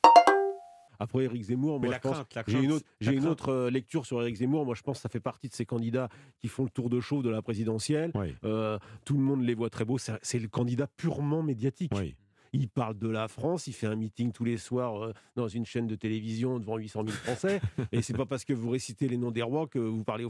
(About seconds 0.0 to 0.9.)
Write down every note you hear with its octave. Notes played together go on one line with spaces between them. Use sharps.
A#5
F5
G4